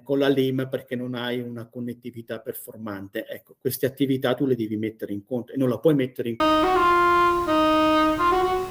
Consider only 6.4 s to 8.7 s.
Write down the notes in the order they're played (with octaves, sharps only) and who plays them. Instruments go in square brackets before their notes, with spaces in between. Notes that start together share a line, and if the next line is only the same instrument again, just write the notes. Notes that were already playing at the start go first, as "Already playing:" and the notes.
Already playing: [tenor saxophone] D#4
F#4
F4
D#4
F4
F#4
F#4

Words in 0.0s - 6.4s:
con la LIM perché non hai una connettività performante. Ecco, queste attività tu le devi mettere in conto e non la puoi mettere in